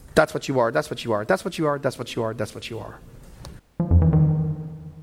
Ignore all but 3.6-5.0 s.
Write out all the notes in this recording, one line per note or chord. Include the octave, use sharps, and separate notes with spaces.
F3
F2
E3
D#3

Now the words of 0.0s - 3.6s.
That's what you are. That's what you are. That's what you are. That's what you are. That's what you are.